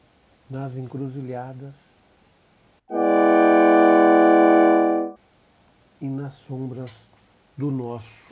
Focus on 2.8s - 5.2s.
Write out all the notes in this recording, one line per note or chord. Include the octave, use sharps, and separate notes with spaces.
G#3 B3 E4 D5 F#5 G5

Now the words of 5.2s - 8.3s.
e nas sombras do nosso